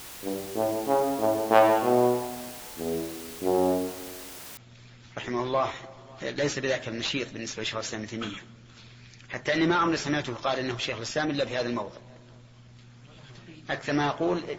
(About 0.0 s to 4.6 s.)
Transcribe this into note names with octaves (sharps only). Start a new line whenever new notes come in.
G2
A2
C#3
A2
A2
B2
E2
F#2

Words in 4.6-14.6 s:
رحمه الله ليس بذاك النشيط بالنسبة لشيخ الإسلام تيمية. حتى أني ما عمري سمعته قال إنه شيخ الإسلام إلا في هذا الموضع. أكثر ما يقول